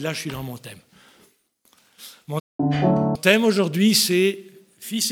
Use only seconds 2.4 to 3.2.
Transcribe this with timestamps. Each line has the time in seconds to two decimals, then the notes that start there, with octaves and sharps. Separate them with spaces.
2.59 D3
2.82 F#3 A3 E4